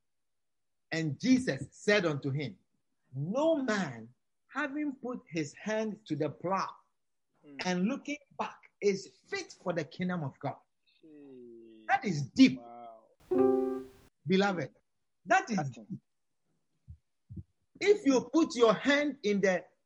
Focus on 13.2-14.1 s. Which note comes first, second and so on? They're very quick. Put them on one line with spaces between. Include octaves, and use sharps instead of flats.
F#4 C4 G4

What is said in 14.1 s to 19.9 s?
beloved. That is Cutting. if you put your hand in the